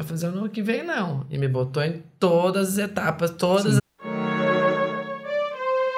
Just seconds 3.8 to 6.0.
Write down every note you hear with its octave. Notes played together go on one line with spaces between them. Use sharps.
D#3 F#3 A3 C#5
D5
C5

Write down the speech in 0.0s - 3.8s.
fazer no ano que vem, não. E me botou em todas as etapas, todas Sim.